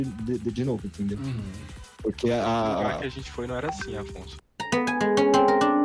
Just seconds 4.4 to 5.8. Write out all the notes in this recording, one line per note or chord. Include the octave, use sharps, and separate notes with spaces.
A#5
B3
G#5
G#3
C#4
C4
A#4
D4